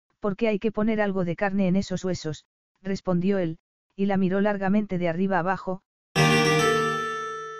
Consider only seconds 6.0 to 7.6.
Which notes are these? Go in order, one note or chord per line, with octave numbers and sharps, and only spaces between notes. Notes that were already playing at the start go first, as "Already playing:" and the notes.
D#3 A#3 D4 G4
G4
G4
A4